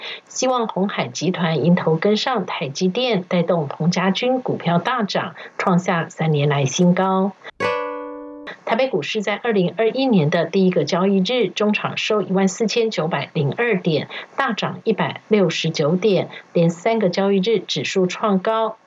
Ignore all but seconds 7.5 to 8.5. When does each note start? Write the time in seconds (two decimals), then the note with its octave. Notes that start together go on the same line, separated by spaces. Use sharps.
7.60 D4 B4 C#5